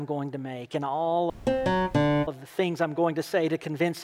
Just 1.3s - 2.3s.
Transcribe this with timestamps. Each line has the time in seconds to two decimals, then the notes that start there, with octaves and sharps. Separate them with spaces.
1.47 C4
1.66 F#3
1.95 D3